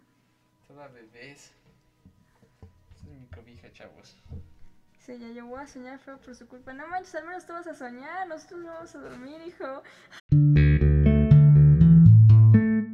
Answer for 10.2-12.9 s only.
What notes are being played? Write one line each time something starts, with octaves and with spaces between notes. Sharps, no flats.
D3
D2
D2
A3
D3
D2
E3
A2
A2
A3